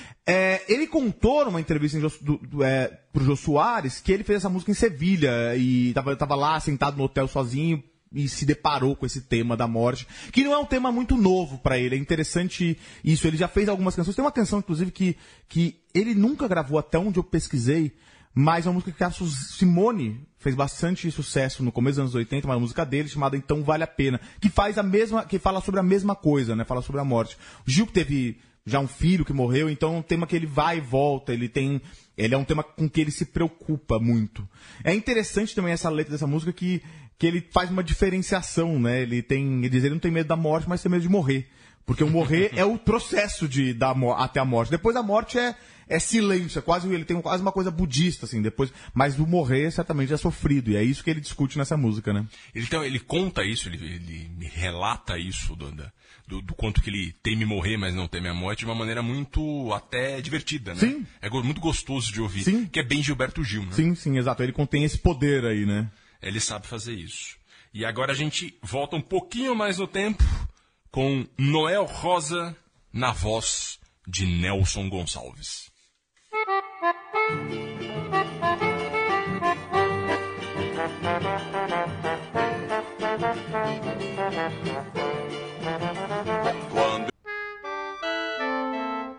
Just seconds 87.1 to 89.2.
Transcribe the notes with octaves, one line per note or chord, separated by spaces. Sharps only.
G#4
D4 G4 D6
E4 A4 E5 F#6
C4 A4 D5
A#3 E5